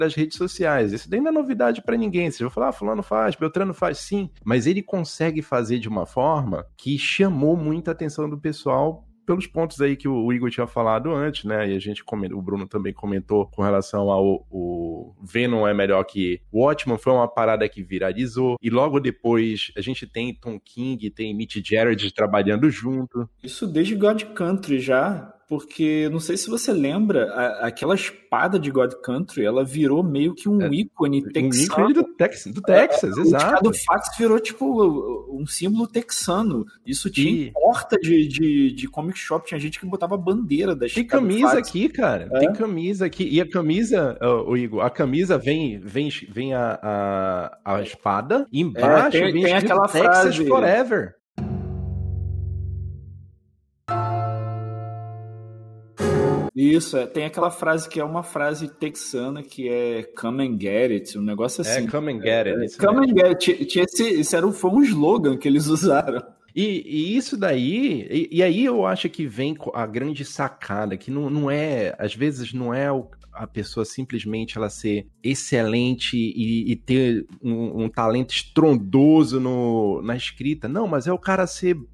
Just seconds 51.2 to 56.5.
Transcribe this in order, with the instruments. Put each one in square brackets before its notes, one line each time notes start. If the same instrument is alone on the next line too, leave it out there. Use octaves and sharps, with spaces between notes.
[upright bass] C#2 F#2
[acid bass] A2 [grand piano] F4 E6
[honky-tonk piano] D#2 G#2 [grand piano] F#3 [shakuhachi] G#4
[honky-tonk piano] C#2 F#2 [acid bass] D3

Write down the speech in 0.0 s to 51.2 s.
das redes sociais. Isso daí não é novidade pra ninguém. Você vai falar, ah, fulano faz, Beltrano faz, sim. Mas ele consegue fazer de uma forma que chamou muita atenção do pessoal pelos pontos aí que o Igor tinha falado antes, né? E a gente comentou, o Bruno também comentou com relação ao o Venom é melhor que o Watchman, foi uma parada que viralizou. E logo depois a gente tem Tom King, tem Mitch Jared trabalhando junto. Isso desde God Country já, porque não sei se você lembra, a- aquela espada de God Country, ela virou meio que um É, ícone Um texano. ícone do, Tex, do Texas, O exato. Estado Fax virou tipo um símbolo texano. Isso tinha E- porta de, de, de comic shop, tinha gente que botava a bandeira da Tem camisa Fax. aqui, cara. É. Tem camisa aqui. E a camisa, ô, ô, Igor, a camisa vem, vem, vem a, a, a espada e embaixo É, tem- vem tem aquela Texas frase- Forever.